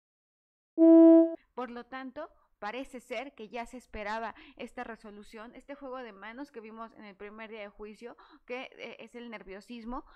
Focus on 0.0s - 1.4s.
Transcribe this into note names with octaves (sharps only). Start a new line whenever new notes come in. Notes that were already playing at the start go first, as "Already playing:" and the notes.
E4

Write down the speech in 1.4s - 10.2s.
Por lo tanto, Parece ser que ya se esperaba esta resolución, este juego de manos que vimos en el primer día de juicio, que eh, es el nerviosismo.